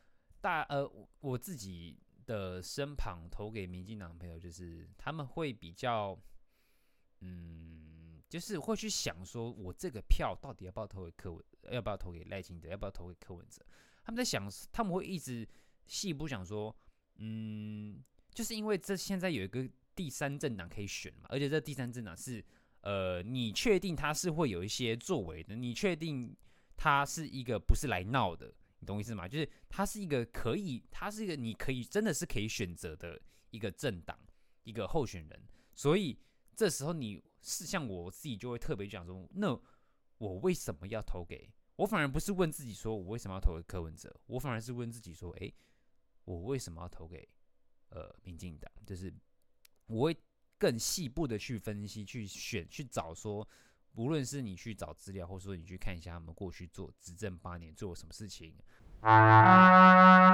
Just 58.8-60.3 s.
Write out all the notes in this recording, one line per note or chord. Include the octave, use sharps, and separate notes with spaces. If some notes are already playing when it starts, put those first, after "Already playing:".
A2
F#3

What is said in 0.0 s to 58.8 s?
大呃我自己的身旁投给民进党的朋友，就是他们会比较，嗯，就是会去想说，我这个票到底要不要投给柯文，要不要投给赖清德，要不要投给柯文哲？他们在想，他们会一直细部想说，嗯，就是因为这现在有一个第三政党可以选嘛，而且这第三政党是呃，你确定他是会有一些作为的，你确定他是一个不是来闹的，你懂意思吗？就是他是一个可以，他是一个你可以真的是可以选择的一个政党，一个候选人，所以这时候你是像我自己就会特别讲说，那我为什么要投给？我反而不是问自己说我为什么要投给柯文哲，我反而是问自己说，诶，我为什么要投给呃民进党？就是我会。更细部的去分析、去选、去找，说，无论是你去找资料，或者说你去看一下他们过去做执政八年做了什么事情，